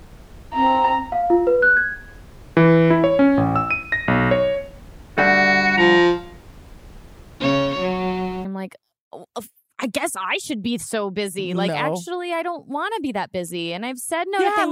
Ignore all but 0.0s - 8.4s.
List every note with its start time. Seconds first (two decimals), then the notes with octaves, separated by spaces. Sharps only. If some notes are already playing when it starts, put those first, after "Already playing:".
0.54 C4 A#5
1.12 F5
1.30 F4
1.47 B4
1.62 F#6
1.77 G#6
2.57 E3
2.90 E4
3.04 C#5
3.19 C#4
3.37 A1
3.56 E6
3.71 D#7
3.92 A#6
4.08 B1
4.31 C#5
5.18 D3 G3 A3 F#4
5.78 F3 A#5
7.41 C#3 C#5
7.80 F#3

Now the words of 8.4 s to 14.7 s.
I'm like, oh, oh I guess I should be so busy. Like, No. actually, I don't want to be that busy. And I've said no yeah, to things.